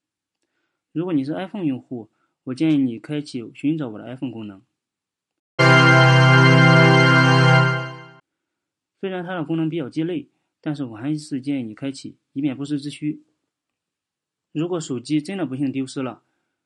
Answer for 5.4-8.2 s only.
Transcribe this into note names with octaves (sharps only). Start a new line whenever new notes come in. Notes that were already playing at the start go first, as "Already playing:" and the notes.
C3 E3 C6 F6 G6 C7